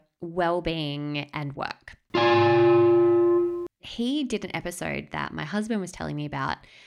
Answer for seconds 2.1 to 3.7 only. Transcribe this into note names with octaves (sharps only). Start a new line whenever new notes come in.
F4 D5 G#5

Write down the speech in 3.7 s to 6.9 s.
He did an episode that my husband was telling me about